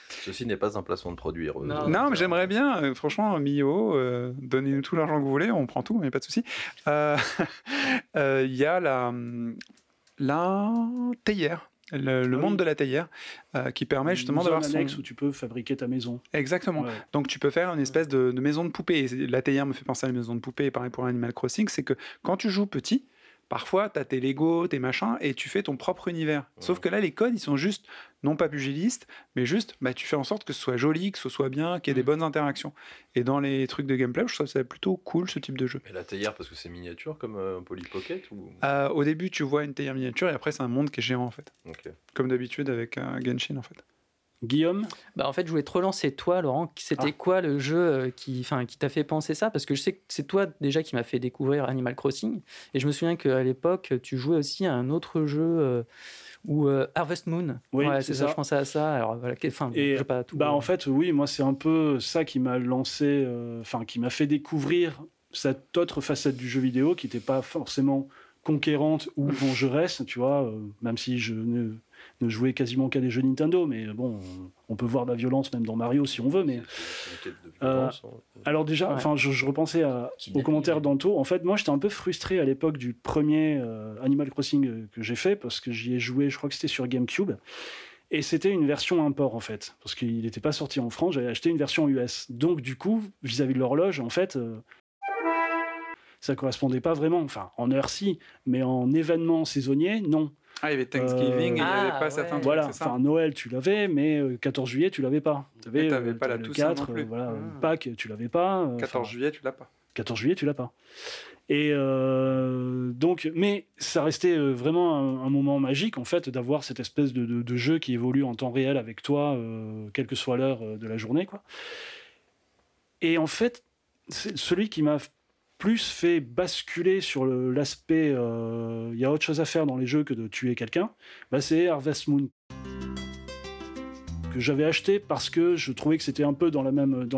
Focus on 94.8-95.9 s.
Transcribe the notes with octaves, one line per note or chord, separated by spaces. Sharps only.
G5
G4
A#4
E4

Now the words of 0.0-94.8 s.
Ceci n'est pas un placement de produit. Non. non, mais j'aimerais bien, euh, franchement, Mio, euh, donnez-nous tout l'argent que vous voulez, on prend tout, mais pas de souci. Euh, euh, Il y a la, la théière. Le, le Ah monde de la théière euh, qui permet justement d'avoir son... annexe où tu peux fabriquer ta maison. Exactement. Ouais. Donc tu peux faire une espèce de, de maison de poupée. Et La théière me fait penser à la maison de poupée, et pareil pour Animal Crossing, c'est que quand tu joues petit, parfois tu as tes Lego, tes machins, et tu fais ton propre univers. Sauf que là, les codes, ils sont juste, non pas pugilistes, mais juste, bah, tu fais en sorte que ce soit joli, que ce soit bien, qu'il y ait des Mm. bonnes interactions. Et dans les trucs de gameplay, je trouve ça plutôt cool, ce type de jeu. Mais la théière, parce que c'est miniature comme euh, un Polly Pocket ou... Euh, au début, tu vois une théière miniature, et après, c'est un monde qui est géant, en fait. Comme d'habitude avec euh, Genshin, en fait. Guillaume Bah, en fait, je voulais te relancer toi, Laurent. C'était Ah. quoi le jeu euh, qui, qui t'a fait penser ça? Parce que je sais que c'est toi déjà qui m'a fait découvrir Animal Crossing. Et je me souviens qu'à l'époque, tu jouais aussi à un autre jeu euh, où euh, Harvest Moon. Oui, ouais, c'est ça. ça. Je pensais à ça. Alors voilà, enfin, je pas tout. Bah en fait oui, moi c'est un peu ça qui m'a lancé, euh, enfin qui m'a fait découvrir cette autre facette du jeu vidéo qui n'était pas forcément conquérante ou vengeresse, tu vois, euh, même si je ne, ne jouais quasiment qu'à des jeux Nintendo, mais bon, on, on peut voir de la violence même dans Mario si on veut, mais Euh, hein. alors déjà, Ouais. enfin, je, je repensais à, aux commentaires d'Anto. En fait, moi, j'étais un peu frustré à l'époque du premier euh, Animal Crossing euh, que j'ai fait parce que j'y ai joué. Je crois que c'était sur GameCube. Et c'était une version import en fait, parce qu'il n'était pas sorti en France. J'avais acheté une version US. Donc du coup, vis-à-vis de l'horloge, en fait, euh,